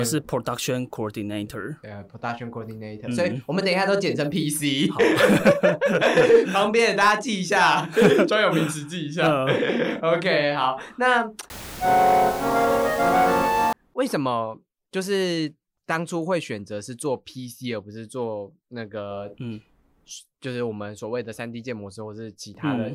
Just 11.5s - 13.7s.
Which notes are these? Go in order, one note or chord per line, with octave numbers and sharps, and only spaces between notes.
C#3 F#3 A3 C4 F#5
C3 D#3 A#3 C#4
F5
C#5
D#5
F#2 F3 A#3 C#4 F5
F#5
A5
D#3 A#3